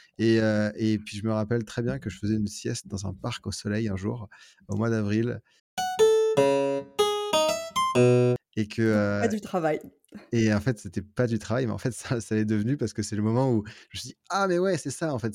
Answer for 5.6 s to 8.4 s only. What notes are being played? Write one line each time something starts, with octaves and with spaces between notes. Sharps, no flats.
F#5
A4
C#3
G#4
D#4
E5
C6
B2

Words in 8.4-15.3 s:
et que euh, pas du travail. Et en fait, c'était pas du travail, mais en fait, ça, l'est devenu parce que c'est le moment où je me suis dit ah mais ouais, c'est ça en fait,